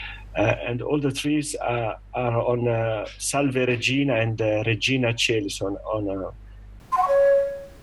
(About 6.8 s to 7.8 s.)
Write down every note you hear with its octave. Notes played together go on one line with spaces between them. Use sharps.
C6
F#5
C#6
C#5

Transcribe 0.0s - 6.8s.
uh, and all the trees are, are on uh, Salve Regina and uh, Regina Celis on on